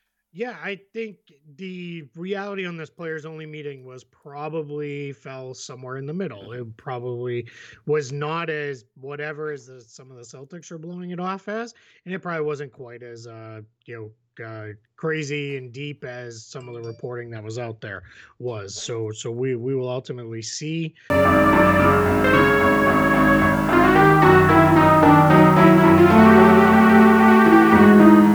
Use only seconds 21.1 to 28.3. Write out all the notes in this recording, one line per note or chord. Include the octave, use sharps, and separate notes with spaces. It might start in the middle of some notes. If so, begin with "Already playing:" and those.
Already playing: F#2 C#3 D5
G#1
F#2
C#3
G#1
C5
C#3 C#5
G#1
G#1
G#1
G#1
G#1 F4
F#4
D#3 G4
F#2 F#4
D#3 E4
F#2 D#4
D#3 D4
F#3 D#4
F#3 E4
E4
F#2
F4
A3
F#4
G4
F#4
F#3 G4
F#4
G4
A3 F#4
G4
F#4
A3 G4
F#4
G4
F#4
A3 G4
F#4
G4
E3 F#4
G4
F#4
G4
G#2 F#4
E3 D#4